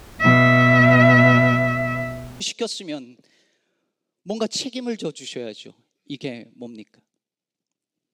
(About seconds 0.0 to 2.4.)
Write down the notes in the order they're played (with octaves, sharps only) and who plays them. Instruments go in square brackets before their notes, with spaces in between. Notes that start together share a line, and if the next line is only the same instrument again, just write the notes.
[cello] B2 E5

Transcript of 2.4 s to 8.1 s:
시켰으면 뭔가 책임을 져 주셔야죠. 이게 뭡니까?